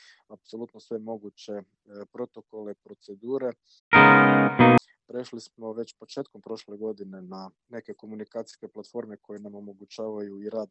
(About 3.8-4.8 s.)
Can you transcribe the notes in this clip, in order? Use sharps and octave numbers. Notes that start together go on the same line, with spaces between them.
C#3 G#3 B3 D#4 A#4
B2 A#3 D#4